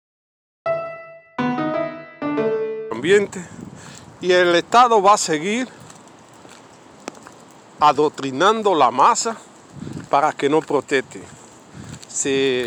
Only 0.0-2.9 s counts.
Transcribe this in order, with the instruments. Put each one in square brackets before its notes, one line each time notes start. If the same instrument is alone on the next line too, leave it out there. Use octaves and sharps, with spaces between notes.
[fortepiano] E5
B3
D#4
E4
D4
A3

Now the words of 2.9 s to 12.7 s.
ambiente y el Estado va a seguir adoctrinando la masa para que no proteste. Se